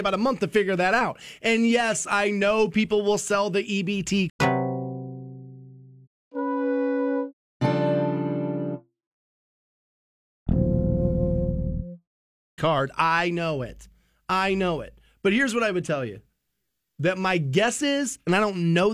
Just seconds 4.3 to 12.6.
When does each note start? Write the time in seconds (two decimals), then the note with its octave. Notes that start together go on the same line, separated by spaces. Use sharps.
4.40 C3 F#3 B4
6.35 C#4 B4
7.61 C#3 F3 G3 D4 A4
10.49 D#1 B1 F3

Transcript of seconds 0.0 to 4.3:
about a month to figure that out. And yes, I know people will sell the EBT